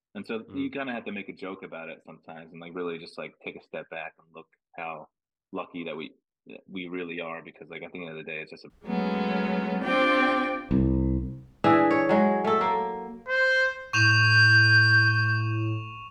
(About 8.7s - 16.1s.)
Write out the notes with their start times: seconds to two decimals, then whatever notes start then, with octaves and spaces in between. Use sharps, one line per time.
8.84 F#3 G#3 A3 B3 C#4
9.82 C4 D4 F4 G4 D5 G5
10.71 C2
11.64 E3 D4 G#4 E5
11.91 C#5
12.09 F#3 G#3
12.44 A3 A4
12.61 A#3
13.28 C5
13.93 A2 C#6 G6 E7 F7